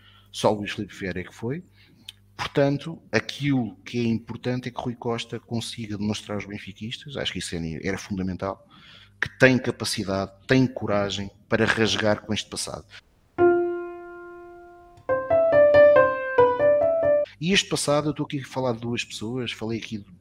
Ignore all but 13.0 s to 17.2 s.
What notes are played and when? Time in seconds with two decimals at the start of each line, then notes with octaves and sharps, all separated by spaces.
13.38 F4
15.09 C5
15.30 E5
15.52 D5
15.74 D5
15.96 C5
16.38 B4
16.59 D5
16.81 E5
17.03 D5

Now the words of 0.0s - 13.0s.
Só Luís Filipe Vieira é que foi. Portanto, aquilo que é importante é que Rui Costa consiga demonstrar aos benfiquistas, acho que isso era fundamental, que tem capacidade, tem coragem para rasgar com este passado.